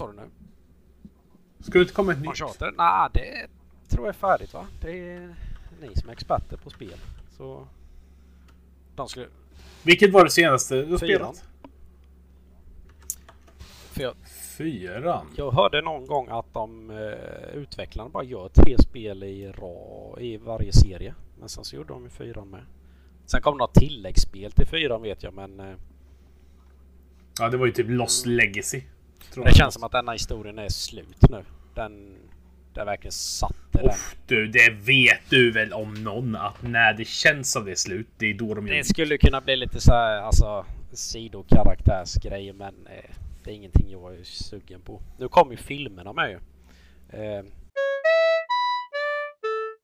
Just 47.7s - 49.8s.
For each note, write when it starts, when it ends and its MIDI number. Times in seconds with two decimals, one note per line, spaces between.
47.76 47.97 73
48.04 48.39 76
48.50 48.81 83
48.94 49.27 74
49.44 49.69 69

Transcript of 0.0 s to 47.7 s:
sa du nu? Ska det inte komma ett nytt? Uncharted? Nej, det tror jag är färdigt va? Det är ni som är experter på spel. Så de skulle... Vilket var det senaste du spelat? För jag, Fyran? Jag hörde någon gång att de eh, utvecklarna bara gör tre spel i, ra, i varje serie. Men sen så gjorde de ju fyran med. Sen kom något tilläggsspel till fyran vet jag men eh, Ja, det var ju typ Lost Legacy. tror det känns som att denna historien är slut nu. Den... Det verkligen satte den. Uff, du, det vet du väl om någon att när det känns som det är slut, det är då de gör Det skulle kunna bli lite så här, alltså sidokaraktärsgrejer men eh, det är ingenting jag är sugen på. Nu kommer ju filmerna med ju. Eh,